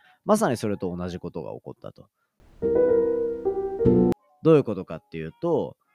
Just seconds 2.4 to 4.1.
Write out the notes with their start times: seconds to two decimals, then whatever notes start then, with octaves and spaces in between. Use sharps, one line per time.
2.62 G3 C4 E4 G4 A#4
2.75 B4
2.89 A#4
3.45 G4
3.79 A#4
3.85 B2 F#3 B3 D4 F4 A4